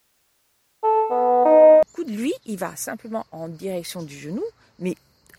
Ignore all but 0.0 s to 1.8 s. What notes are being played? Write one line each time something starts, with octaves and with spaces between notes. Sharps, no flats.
A4
B3
D#4